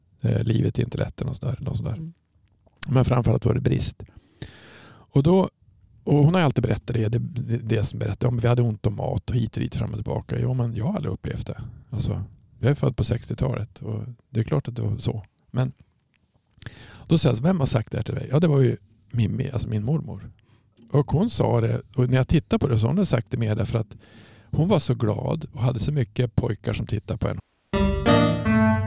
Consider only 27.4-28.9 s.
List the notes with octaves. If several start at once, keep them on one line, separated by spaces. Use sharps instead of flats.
F#1 C#2 G3
D#2 A2 E3 A#3 D4 D#5
D#1 G2 A3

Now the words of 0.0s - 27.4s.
Eh, livet är inte lätt eller något sådär. Något sådär. Mm. Men framförallt var det brist. Och då och hon har alltid berättat det, det, det, det som berättar om vi hade ont om mat och hit och dit fram och tillbaka. Jo, men jag har aldrig upplevt det. Alltså, jag är född på 60-talet och det är klart att det var så. Men då säger jag, vem har sagt det här till mig? Ja, det var ju Mimmi, alltså min mormor. Och hon sa det, och när jag tittar på det så har hon sagt det mer därför att hon var så glad och hade så mycket pojkar som tittade på henne.